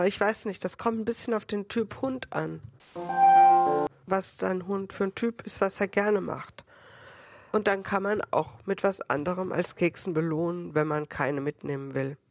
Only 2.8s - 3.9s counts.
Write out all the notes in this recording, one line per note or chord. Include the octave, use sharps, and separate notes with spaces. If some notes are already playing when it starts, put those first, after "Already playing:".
F3
G5
G5
F4
F4
D3